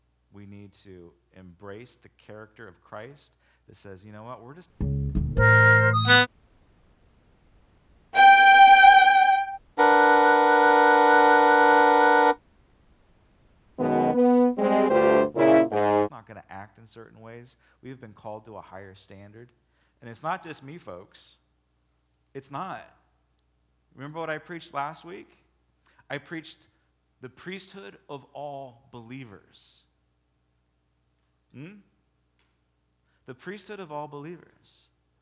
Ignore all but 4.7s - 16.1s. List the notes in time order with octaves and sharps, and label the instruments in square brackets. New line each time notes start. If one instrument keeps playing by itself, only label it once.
[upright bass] C#2
D#1 D2
[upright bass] A2 E3 [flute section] A#4 C5
[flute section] D#6
[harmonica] B3 F#5
[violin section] G5
[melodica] D4 A#4 B4 F#5
[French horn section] F#2 B2 D#3 G#3 B3
B3
G3 G#3 C4
D2 G2 A3 F4 G4 C5
A#2 C#3 E4
G#2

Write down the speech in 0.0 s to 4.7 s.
we need to embrace the character of Christ that says, you know what, we're just